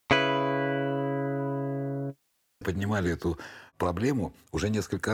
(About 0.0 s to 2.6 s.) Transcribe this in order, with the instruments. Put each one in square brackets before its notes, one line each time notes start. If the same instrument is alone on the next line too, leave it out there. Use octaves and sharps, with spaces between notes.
[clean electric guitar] C#3 E4 B4